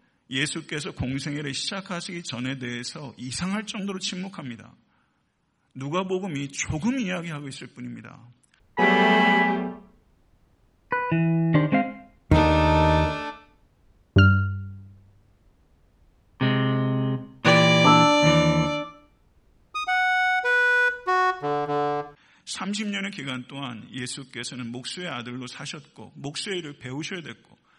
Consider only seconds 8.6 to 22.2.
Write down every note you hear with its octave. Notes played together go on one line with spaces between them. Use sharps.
F#3 G3 A3 B3 G4 G#4 G#5 B5
B4
E3
D#3 D4 G4 C5
G#3 C4 C5 F5
D#2 D#3 A3 D4 D#4
G2 F6
C3 G#3
A#2 E3 G4 D5
D4 E6
D#2 E3
D#6
F#5
B4
F#4
D3
D3